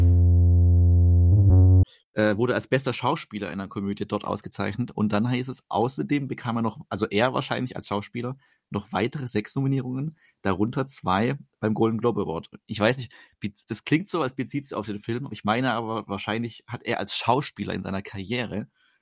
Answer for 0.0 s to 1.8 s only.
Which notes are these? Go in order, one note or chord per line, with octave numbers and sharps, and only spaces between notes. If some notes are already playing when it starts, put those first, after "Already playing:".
Already playing: F2
G#2
G2
F#2